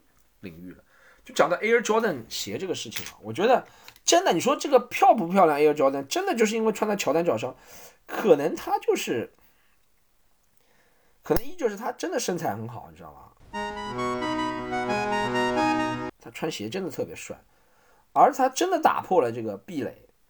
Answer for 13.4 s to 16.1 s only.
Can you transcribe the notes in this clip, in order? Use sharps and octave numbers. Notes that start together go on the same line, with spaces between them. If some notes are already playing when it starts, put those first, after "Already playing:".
G#3 A#5
B5
B2
C#6
D#4 B5
B5
B2
F#5
G#3 G#5
A#5
B2
A#5
D#4 G#5
A#5
B2